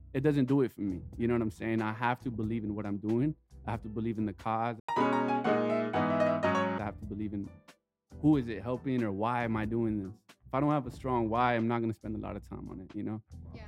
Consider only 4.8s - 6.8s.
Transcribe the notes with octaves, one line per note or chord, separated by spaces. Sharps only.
A#5
B2 G#3 C#4 B5
A#5
G#5
A#2 G#3 D#4 F#5
E5
G#2 E3 B3 D#4 F#5
E5
D#5
E5
G#2 F#3 C#4 D#5
C#5